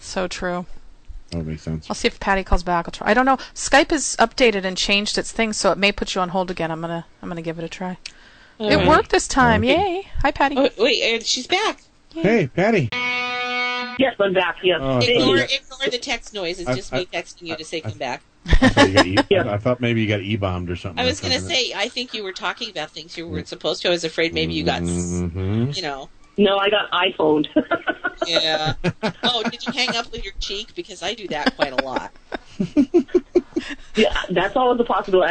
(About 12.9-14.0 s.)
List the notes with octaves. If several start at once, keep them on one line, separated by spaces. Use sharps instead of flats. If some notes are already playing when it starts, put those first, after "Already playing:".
B3